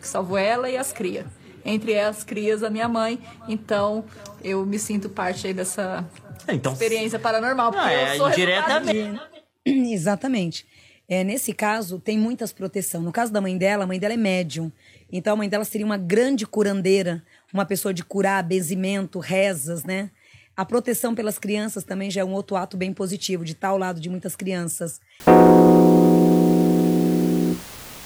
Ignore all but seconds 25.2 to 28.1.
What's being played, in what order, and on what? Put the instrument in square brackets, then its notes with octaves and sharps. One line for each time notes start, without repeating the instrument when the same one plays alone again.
[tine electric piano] F3 B3 D#4 F#4 G#4